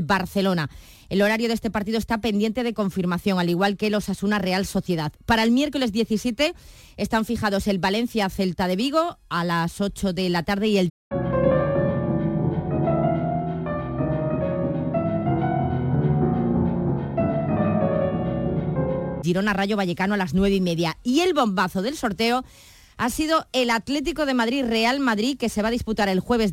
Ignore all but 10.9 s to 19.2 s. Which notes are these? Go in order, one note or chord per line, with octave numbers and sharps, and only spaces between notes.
C2 A#2 F3 C#5
C#5
C5
G1 G2 D#3 C#5
D5
C#5
F1 D#2 C#3 F3 D5
G#1 G#2 E3
G1 F2 D3 F3
D2 C#3 E3 D#5
E5
E2 C3 D#3 F5
E2 B2
C2 B2 D5
C#2 C3 D#3 D#5
F1 E2 C3 F3 D#5
C#5
D5
E2 C3 D#3
G#1 G#2 E3 E5
C#2 C3 E3 F5
F#5
F1 E2 B2
E1 D2 D3
A#1 A#2 F3
F#1 F2 C#3 F3
C#2 C#3 F3
A1 G2 D3 E5
A1 G#2 F3 D#5
D5
D#5
E1 D2 D3 C#5
D5
C#5
C2 A#2 F3
G#1 F#2 D3 F3
C#2 C#3 F3 C5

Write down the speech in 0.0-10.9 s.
Barcelona. El horario de este partido está pendiente de confirmación, al igual que los Asuna Real Sociedad. Para el miércoles 17 están fijados el Valencia Celta de Vigo a las 8 de la tarde y el